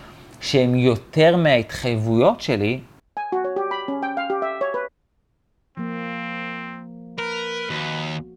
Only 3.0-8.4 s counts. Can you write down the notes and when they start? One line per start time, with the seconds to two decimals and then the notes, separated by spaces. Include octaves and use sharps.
3.17 G#5
3.32 F#4
3.44 C#5
3.56 G4
3.71 B5
3.88 C#4
4.03 G5
4.17 F5
4.30 G4
4.42 E5
4.61 C#5
4.74 B4
5.77 F3 A#3 C4
7.19 A#4 B4
7.70 D#2 F#4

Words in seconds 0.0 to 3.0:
שהם יותר מההתחייבויות שלי,